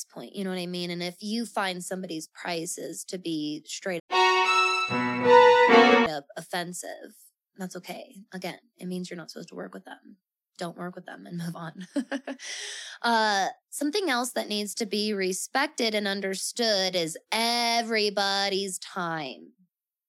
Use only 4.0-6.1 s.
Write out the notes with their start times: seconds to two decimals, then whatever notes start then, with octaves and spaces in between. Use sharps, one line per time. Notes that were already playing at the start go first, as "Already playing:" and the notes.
4.11 F#4 A#5
4.46 E6
4.90 B2
5.25 B4 A5 A#5
5.68 A#3 B3 C#4 F#4 A4